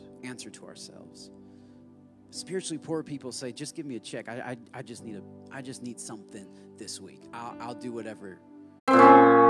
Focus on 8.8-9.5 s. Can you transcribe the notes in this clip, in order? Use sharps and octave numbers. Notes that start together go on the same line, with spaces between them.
C4
A#2
C#4